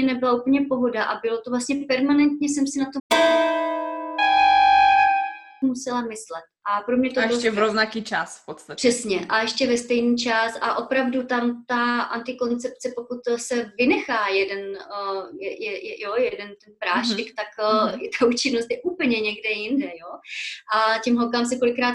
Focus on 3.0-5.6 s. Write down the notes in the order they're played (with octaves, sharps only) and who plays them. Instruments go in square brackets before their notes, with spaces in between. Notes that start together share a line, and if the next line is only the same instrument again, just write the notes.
[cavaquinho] D#4 E4 C5
[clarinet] G5 [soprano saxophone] G#5